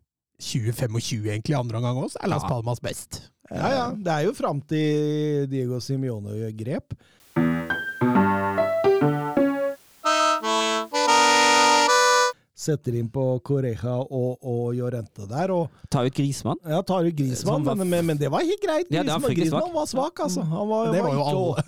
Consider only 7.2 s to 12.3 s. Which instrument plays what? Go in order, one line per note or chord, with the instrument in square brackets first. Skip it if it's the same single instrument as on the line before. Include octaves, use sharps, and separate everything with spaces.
[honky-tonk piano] E2
G6
B2
G2
E5
G4
D3
C#4
[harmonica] D#4 E5
A3 E4
D4 B4
B3 D4 A#4
B4 D5